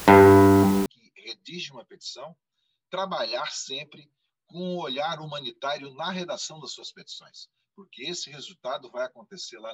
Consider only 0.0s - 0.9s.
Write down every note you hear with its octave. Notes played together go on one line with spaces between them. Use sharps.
G2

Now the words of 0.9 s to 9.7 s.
que redige uma petição, trabalhar sempre com um olhar humanitário na redação das suas petições, porque esse resultado vai acontecer lá